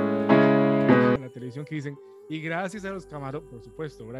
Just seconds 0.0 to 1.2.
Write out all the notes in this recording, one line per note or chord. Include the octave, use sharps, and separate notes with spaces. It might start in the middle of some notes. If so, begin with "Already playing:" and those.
Already playing: A2 G#3 C#4
C#3 G#3 C#4 E4
B2 G#3 B3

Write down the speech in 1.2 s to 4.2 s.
en la televisión que dicen, y gracias a los camarones, por supuesto, ¿verdad?